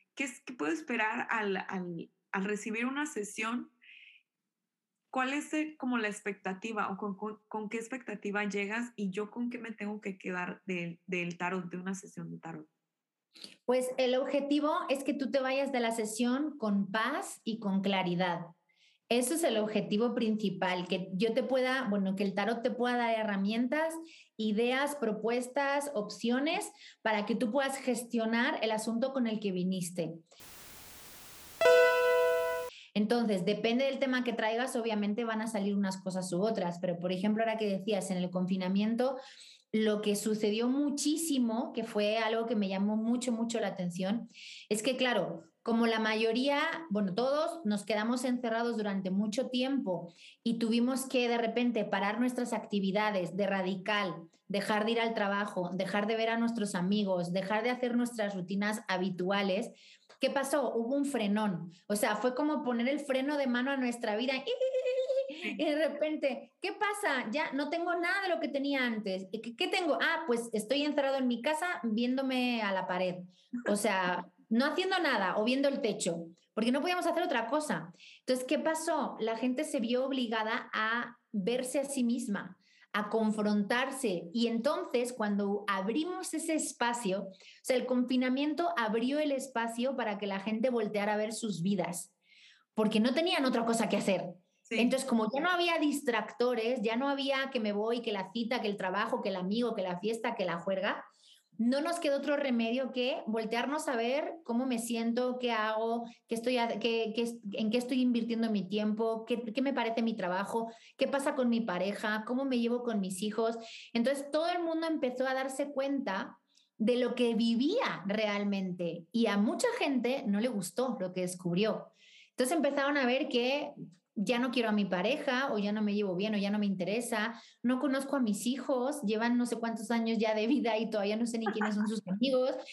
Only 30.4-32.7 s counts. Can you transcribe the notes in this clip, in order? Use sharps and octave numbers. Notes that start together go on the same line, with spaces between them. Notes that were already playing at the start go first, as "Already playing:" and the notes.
B4 E5